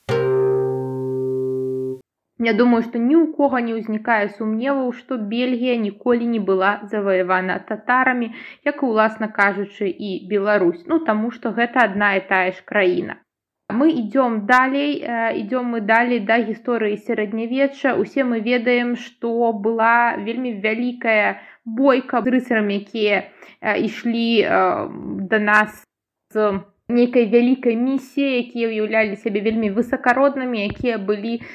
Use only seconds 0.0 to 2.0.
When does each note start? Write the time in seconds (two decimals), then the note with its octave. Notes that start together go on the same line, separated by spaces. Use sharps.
0.09 C3 A#4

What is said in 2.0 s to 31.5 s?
Я думаю што ні ў кога не ўзнікае сумневаў што бельгія ніколі не была заваявана татарамі як і уласна кажучы і Беларусь. Ну таму што гэта адна і тая ж краіна Мы идем далей э, идем мы далей да гісторыі сярэднявечча усе мы ведаем што была вельмі вялікая бойка з рыцарамі якія ішлі э, да нас з нейкай вялікай місіі якія ўяўлялі сябе вельмі высакароднымі якія былі